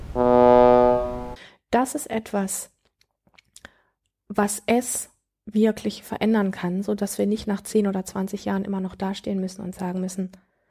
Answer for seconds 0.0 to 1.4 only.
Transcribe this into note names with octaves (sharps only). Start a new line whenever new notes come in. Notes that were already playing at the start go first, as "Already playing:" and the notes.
B2